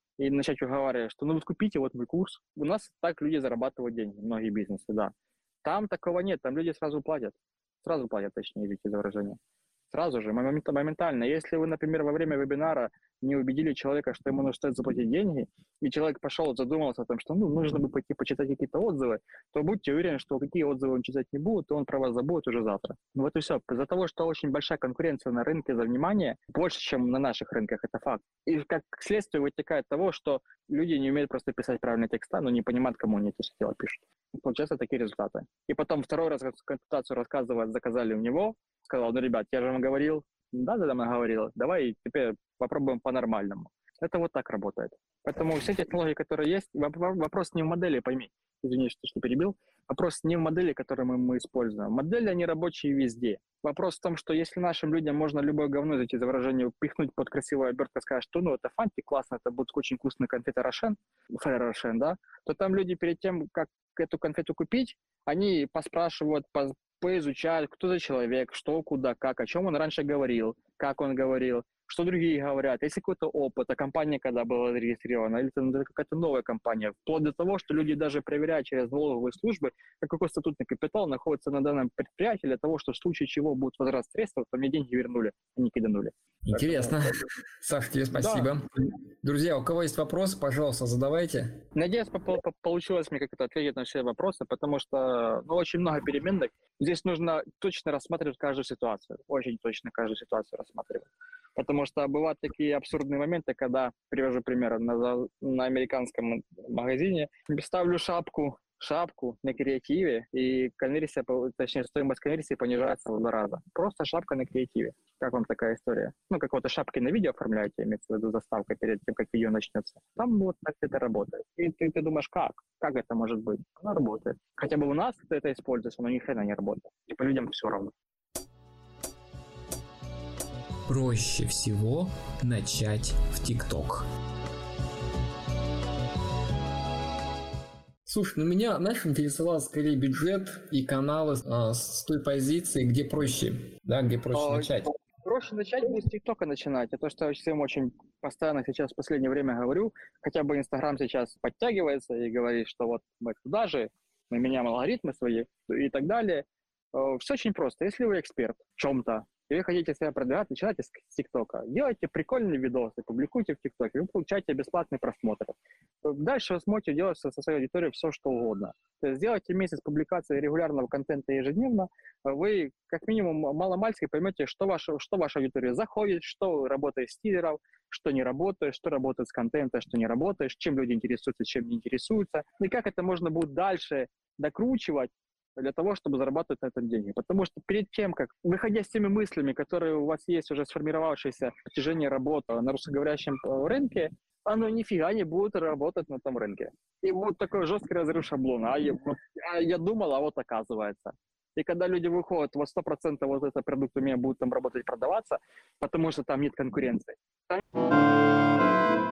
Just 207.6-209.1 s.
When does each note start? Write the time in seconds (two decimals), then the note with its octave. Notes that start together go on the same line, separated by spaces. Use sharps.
207.75 G#1 B2 E3
207.91 A2 D3 C5 F5
208.59 B1 E4 B4 C5
208.86 A2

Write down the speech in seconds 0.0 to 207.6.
и начать уговаривать, что ну вот купите вот мой курс. У нас так люди зарабатывают деньги, многие бизнесы, да. Там такого нет, там люди сразу платят. Сразу платят, точнее, за выражение. Сразу же, моментально. Если вы, например, во время вебинара не убедили человека, что ему нужно стоит заплатить деньги, и человек пошел, задумался о том, что ну, нужно бы пойти почитать какие-то отзывы, то будьте уверены, что какие отзывы он читать не будет, то он про вас забудет уже завтра. Ну вот и все. Из-за того, что очень большая конкуренция на рынке за внимание, больше, чем на наших рынках, это факт. И как следствие вытекает того, что люди не умеют просто писать правильные тексты, но не понимают, кому они это дело пишут. Получаются такие результаты. И потом второй раз консультацию рассказывать заказали у него, сказал, ну, ребят, я же вам говорил, да, да, да, говорил, давай теперь попробуем по-нормальному. Это вот так работает. Поэтому все технологии, которые есть, вопрос не в модели, пойми, извини, что, что перебил, вопрос не в модели, которые мы, мы используем. Модели, они рабочие везде. Вопрос в том, что если нашим людям можно любое говно, эти за выражение, пихнуть под красивую обертку и сказать, что ну, это фанти, классно, это будет очень вкусный конфета Рошен, Ферро Рошен, да, то там люди перед тем, как эту конфету купить, они поспрашивают, поизучать, кто за человек, что, куда, как, о чем он раньше говорил, как он говорил, что другие говорят, есть какой-то опыт, а компания когда была зарегистрирована, или это какая-то новая компания, вплоть до того, что люди даже проверяют через налоговые службы, какой статутный капитал находится на данном предприятии, для того, что в случае чего будет возврат средств, то мне деньги вернули, а не киданули. Интересно. Саша, тебе спасибо. Да. Друзья, у кого есть вопросы, пожалуйста, задавайте. Надеюсь, получилось мне как-то ответить на все вопросы, потому что ну, очень много переменных. Здесь нужно точно рассматривать каждую ситуацию, очень точно каждую ситуацию рассматривать. Потому что бывают такие абсурдные моменты, когда, привожу пример, на, на американском магазине ставлю шапку, шапку на креативе, и конверсия, точнее, стоимость конверсии понижается в два раза. Просто шапка на креативе. Как вам такая история? Ну, как вот шапки на видео оформляете, имеется в виду заставка перед тем, как видео начнется. Там вот так это работает. И ты, ты думаешь, как? Как это может быть? Оно работает. Хотя бы у нас это используется, но ни хрена не работает. Типа людям все равно. Проще всего начать в ТикТок. Слушай, ну меня, знаешь, интересовал скорее бюджет и каналы а, с той позиции, где проще, да, где проще а, начать. Проще начать будет с ТикТока начинать. Это что я всем очень постоянно сейчас в последнее время говорю. Хотя бы Инстаграм сейчас подтягивается и говорит, что вот мы туда же, мы меняем алгоритмы свои и так далее. Э, Все очень просто. Если вы эксперт в чем-то, и вы хотите себя продвигать, начинайте с ТикТока. Делайте прикольные видосы, публикуйте в ТикТоке, вы получаете бесплатный просмотр. Дальше вы сможете делать со своей аудиторией все, что угодно. То есть сделайте месяц публикации регулярного контента ежедневно, вы как минимум маломальски поймете, что ваша, что ваша аудитория заходит, что работает с тизеров, что не работает, что работает с контентом, что не работает, чем люди интересуются, чем не интересуются, и как это можно будет дальше докручивать, для того, чтобы зарабатывать на этом деньги. Потому что перед тем, как, выходя с теми мыслями, которые у вас есть уже сформировавшиеся в протяжении работы на русскоговорящем э, рынке, оно нифига не будет работать на том рынке. И будет такой жесткий разрыв шаблона. А я, а я думал, а вот оказывается. И когда люди выходят, вот 100% вот этот продукт у меня будет там работать, продаваться, потому что там нет конкуренции. Там